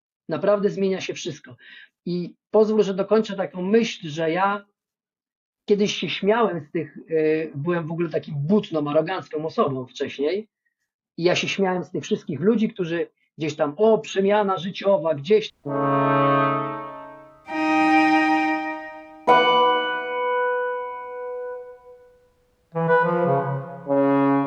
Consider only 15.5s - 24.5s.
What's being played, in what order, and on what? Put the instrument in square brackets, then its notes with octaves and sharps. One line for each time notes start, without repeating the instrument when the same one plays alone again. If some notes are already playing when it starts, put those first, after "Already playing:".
[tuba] C#3 [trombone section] A3 D#4
[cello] D#4 G5
[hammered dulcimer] B4 F#5 D6
[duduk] E3
B4
F3
C#3
[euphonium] C#3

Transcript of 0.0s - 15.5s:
Naprawdę zmienia się wszystko. I pozwól, że dokończę taką myśl, że ja kiedyś się śmiałem z tych, y, byłem w ogóle takim butną, arogancką osobą wcześniej i ja się śmiałem z tych wszystkich ludzi, którzy gdzieś tam, o, przemiana życiowa, gdzieś